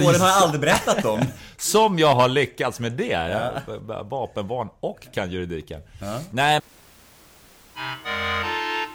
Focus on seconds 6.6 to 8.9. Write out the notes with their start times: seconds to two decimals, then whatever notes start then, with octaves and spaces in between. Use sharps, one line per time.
7.76 C3 D#4 G#5 B5
8.05 F2 G#3 A#4 D5 F#5 D#6
8.42 D#4 F4 A4 A5 A#5 C6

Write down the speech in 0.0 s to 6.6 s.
åren har jag aldrig berättat om. Som jag har lyckats med det. Jag är vapenvan och kan juridiken. Nej,